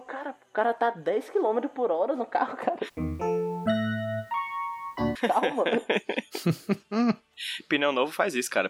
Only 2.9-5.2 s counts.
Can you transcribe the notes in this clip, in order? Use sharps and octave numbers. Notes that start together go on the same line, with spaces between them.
E2 D#3
F3 A4
A2 E5 F#6 A#6
A#5 C#6
D2 A#2 D4 F#4 B5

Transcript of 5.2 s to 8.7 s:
Calma. Pneu novo faz isso, cara.